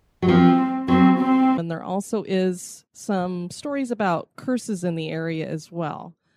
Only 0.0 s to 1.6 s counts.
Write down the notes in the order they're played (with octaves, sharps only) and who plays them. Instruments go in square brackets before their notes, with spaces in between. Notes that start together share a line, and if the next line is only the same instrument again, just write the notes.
[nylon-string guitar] F#3
[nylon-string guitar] F3 [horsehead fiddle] C4
[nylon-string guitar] F#3 [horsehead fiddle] C4
[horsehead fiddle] C4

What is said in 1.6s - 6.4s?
And there also is some stories about curses in the area as well.